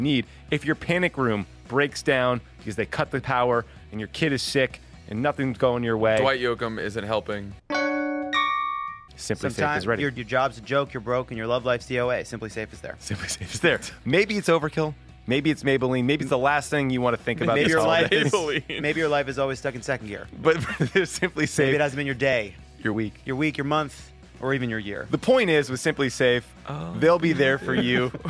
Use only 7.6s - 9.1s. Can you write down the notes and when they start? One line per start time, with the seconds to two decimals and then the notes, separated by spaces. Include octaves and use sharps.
7.70 D4 C#5 F#5
8.33 C#6 D6 A#6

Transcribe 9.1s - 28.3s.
SimpliSafe Sometimes is ready. your, your job's a joke, you're broke, and your love life's DOA. SimpliSafe is there. SimpliSafe is there. Maybe it's overkill. Maybe it's Maybelline. Maybe it's the last thing you want to think about Maybe this your life holiday. is Maybelline. maybe your life is always stuck in second gear. but there's Simply Maybe Safe. it hasn't been your day, your week. your week, your month, or even your year. The point is, with SimpliSafe, they'll be there for you.